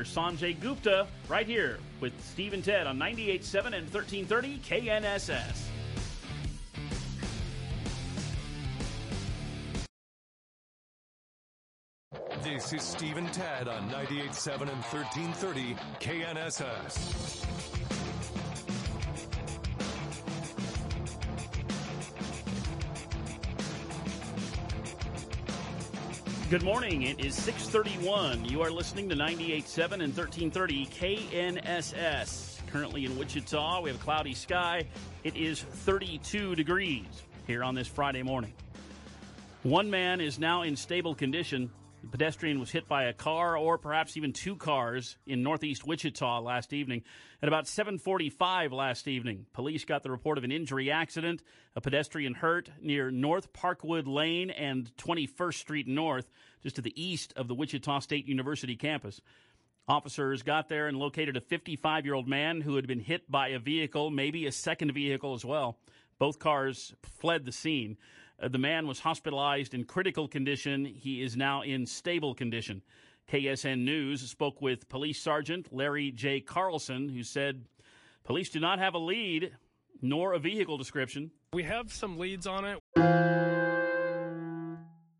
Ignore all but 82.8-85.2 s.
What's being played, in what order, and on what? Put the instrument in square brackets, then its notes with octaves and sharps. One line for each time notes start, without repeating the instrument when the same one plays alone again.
[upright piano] E3 F4 [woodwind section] C5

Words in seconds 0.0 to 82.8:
Sanjay Gupta right here with Steve and Ted on 98.7 and 1330 KNSS. This is Steve and Ted on 98.7 and 1330 KNSS. Good morning. It is 631. You are listening to 98.7 and 1330 KNSS. Currently in Wichita, we have a cloudy sky. It is 32 degrees here on this Friday morning. One man is now in stable condition. The pedestrian was hit by a car or perhaps even two cars in northeast Wichita last evening. At about 7:45 last evening, police got the report of an injury accident, a pedestrian hurt near North Parkwood Lane and 21st Street North, just to the east of the Wichita State University campus. Officers got there and located a 55 year old man who had been hit by a vehicle, maybe a second vehicle as well. Both cars fled the scene. Uh, the man was hospitalized in critical condition. He is now in stable condition. KSN News spoke with Police Sergeant Larry J. Carlson, who said police do not have a lead nor a vehicle description. We have some leads on it.